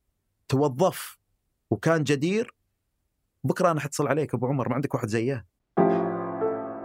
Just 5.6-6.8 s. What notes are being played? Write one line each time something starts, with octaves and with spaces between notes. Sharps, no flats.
A1 A2 F3 G4
A4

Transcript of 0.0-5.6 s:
توظف وكان جدير بكرة أنا حتصل عليك أبو عمر ما عندك واحد زيه.